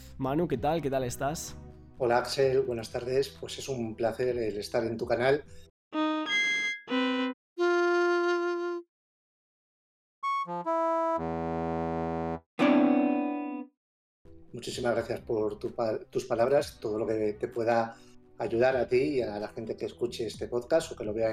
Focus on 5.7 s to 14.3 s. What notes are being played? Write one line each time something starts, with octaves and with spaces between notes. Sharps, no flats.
D#4
G#6 C7
C4 B4
F4
C#6
F3
E4
E2
B3 C4 D4 E4 C#5 D5